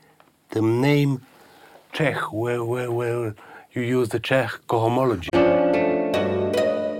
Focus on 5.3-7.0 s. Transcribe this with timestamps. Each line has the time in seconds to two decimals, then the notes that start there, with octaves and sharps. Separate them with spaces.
5.33 F3 C#4 D4
5.73 A3
6.14 G2 F#4 D#5
6.53 B4 D#5